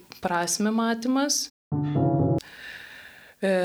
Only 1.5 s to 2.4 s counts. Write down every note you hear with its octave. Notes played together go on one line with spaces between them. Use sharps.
D3
C#3 E3
C#3 E3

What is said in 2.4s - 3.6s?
E,